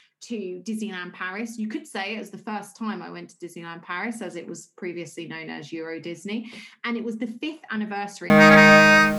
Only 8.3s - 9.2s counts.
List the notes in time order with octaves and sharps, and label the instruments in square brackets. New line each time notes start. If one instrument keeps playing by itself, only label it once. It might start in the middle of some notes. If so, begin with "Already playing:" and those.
Already playing: [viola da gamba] D#3 G#3
[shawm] D#4
C#4
D#4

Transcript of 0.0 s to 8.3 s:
to Disneyland Paris. You could say it was the first time I went to Disneyland Paris, as it was previously known as Euro Disney. And it was the fifth anniversary.